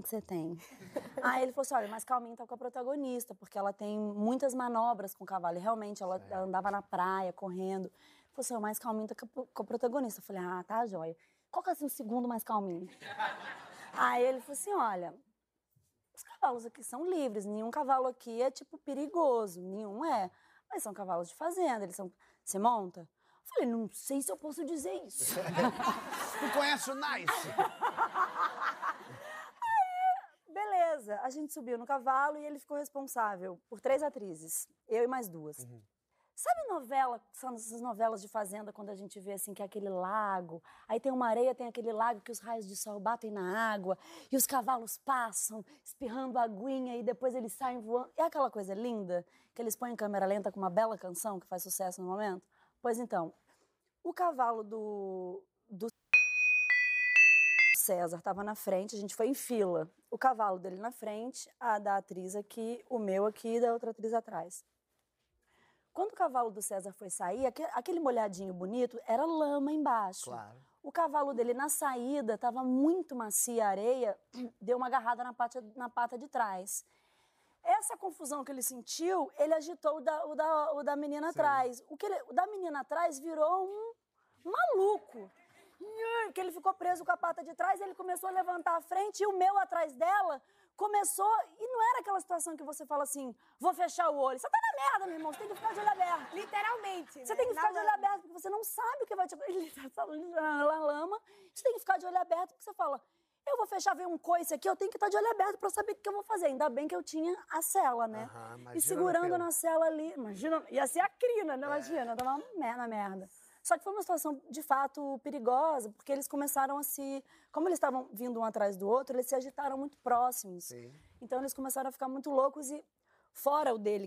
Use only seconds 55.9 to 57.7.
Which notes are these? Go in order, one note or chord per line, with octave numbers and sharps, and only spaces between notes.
D#7
B6
E7
C7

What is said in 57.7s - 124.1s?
César estava na frente, a gente foi em fila. O cavalo dele na frente, a da atriz aqui, o meu aqui e da outra atriz atrás. Quando o cavalo do César foi sair, aque- aquele molhadinho bonito era lama embaixo. Claro. O cavalo dele na saída estava muito macia a areia, deu uma agarrada na pata, na pata de trás. Essa confusão que ele sentiu, ele agitou o da, o da, o da menina atrás. O, que ele- o da menina atrás virou um maluco. Que ele ficou preso com a pata de trás, ele começou a levantar a frente e o meu atrás dela começou. E não era aquela situação que você fala assim: vou fechar o olho. Você tá na merda, meu irmão, você tem que ficar de olho aberto. Literalmente. Você né? tem que Na ficar de olho lama. aberto, porque você não sabe o que vai te. Ele tá na lama. Você tem que ficar de olho aberto, porque você fala. Eu vou fechar, ver um coice aqui, eu tenho que estar de olho aberto pra saber o que eu vou fazer. Ainda bem que eu tinha a cela, né? Aham, imagina e segurando na cela ali, imagina, ia ser a crina, né? Imagina, eu tava uma na merda. Só que foi uma situação, de fato, perigosa, porque eles começaram a se... Como eles estavam vindo um atrás do outro, eles se agitaram muito próximos. Sim. Então eles começaram a ficar muito loucos e, fora o dele